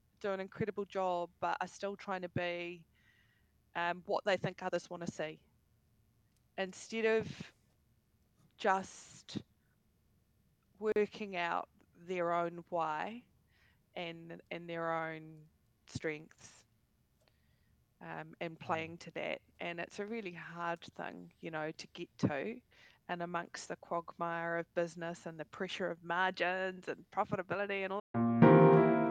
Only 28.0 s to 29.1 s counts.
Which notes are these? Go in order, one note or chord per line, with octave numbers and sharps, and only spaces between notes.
A#2
D#3 E3 C4 F4 G4 A#4
A#3 E4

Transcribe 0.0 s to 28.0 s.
do an incredible job, but are still trying to be um, what they think others want to see instead of just working out their own why and and their own strengths um, and playing to that. And it's a really hard thing you know to get to and amongst the quagmire of business and the pressure of margins and profitability and all